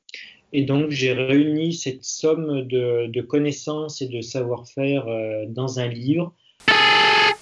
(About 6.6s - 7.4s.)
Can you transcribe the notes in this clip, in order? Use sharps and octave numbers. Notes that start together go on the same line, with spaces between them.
G#4 A4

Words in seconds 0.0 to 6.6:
Et donc, j'ai réuni cette somme de, connaissances et de savoir-faire euh, dans un livre